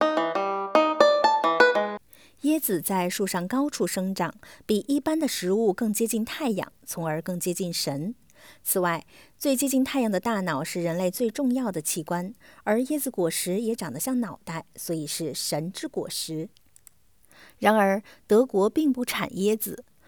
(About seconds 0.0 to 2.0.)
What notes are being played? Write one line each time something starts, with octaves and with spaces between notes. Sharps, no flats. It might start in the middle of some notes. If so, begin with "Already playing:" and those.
D#4
E3
G3
D#4
D5
A5
E3
B4
G#3